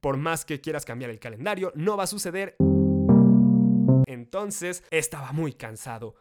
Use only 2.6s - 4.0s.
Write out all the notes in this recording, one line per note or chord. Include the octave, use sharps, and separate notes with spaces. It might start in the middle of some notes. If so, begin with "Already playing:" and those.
Already playing: F2 D#3 G3 C4 G4
C3 G3 A#3
C3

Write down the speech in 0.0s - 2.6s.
Por más que quieras cambiar el calendario, no va a suceder.